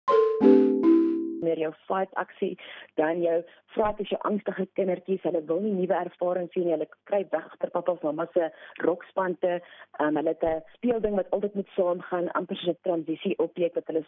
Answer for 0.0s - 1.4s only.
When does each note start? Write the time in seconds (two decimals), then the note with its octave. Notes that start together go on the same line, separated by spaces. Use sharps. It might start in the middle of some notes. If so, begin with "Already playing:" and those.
0.08 A4 A#4 C#5 C6
0.41 A3 C4 D4 G4 B4
0.83 E4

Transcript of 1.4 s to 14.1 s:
meer jou fight aksie, dan jou vraat as jou angstige kindertjies, hulle wil nie nuwe ervarings sien nie, hulle kry weg agter pappa of mamma se rokspante, um, hulle het 'n speelding wat altyd met saamgaan, amper so 'n transisie objek wat hulle